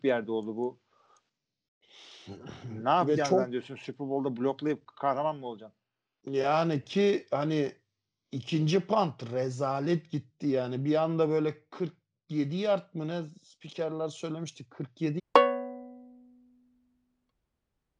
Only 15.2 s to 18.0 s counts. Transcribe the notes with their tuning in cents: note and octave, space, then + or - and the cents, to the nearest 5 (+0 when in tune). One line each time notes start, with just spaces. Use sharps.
B3 +10 C#5 +0